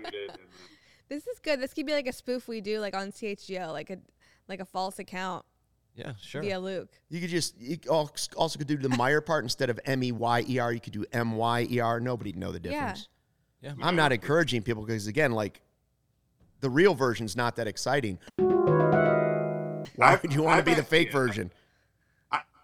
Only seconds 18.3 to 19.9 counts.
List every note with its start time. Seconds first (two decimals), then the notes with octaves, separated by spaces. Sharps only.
18.39 G#3 F#4
18.50 F4 G4
18.67 D#3 B4 C#5
18.80 D#5 F5
18.92 G#3 E5 F#5
19.05 D#5 F5